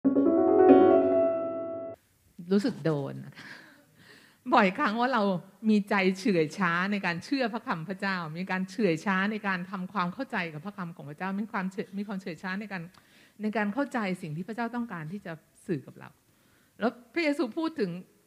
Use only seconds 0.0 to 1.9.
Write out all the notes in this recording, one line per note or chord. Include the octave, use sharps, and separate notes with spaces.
C#4
C#4
E4
F#4
G#4
F#4
C#4
E4
E5
E5
E5